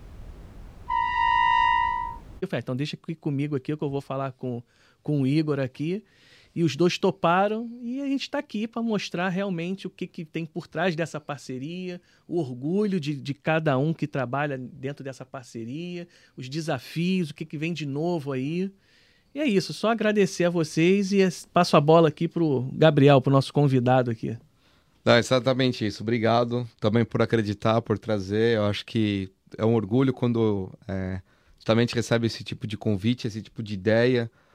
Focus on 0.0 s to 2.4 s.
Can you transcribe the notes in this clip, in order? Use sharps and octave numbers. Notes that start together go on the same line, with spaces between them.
A#5 B5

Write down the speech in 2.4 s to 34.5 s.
Eu falei, então deixa aqui comigo aqui que eu vou falar com, com o Igor aqui. E os dois toparam e a gente está aqui para mostrar realmente o que, que tem por trás dessa parceria, o orgulho de, de cada um que trabalha dentro dessa parceria, os desafios, o que, que vem de novo aí. E é isso, só agradecer a vocês e passo a bola aqui para o Gabriel, para o nosso convidado aqui. Não, exatamente isso. Obrigado também por acreditar, por trazer. Eu acho que é um orgulho quando é, justamente recebe esse tipo de convite, esse tipo de ideia.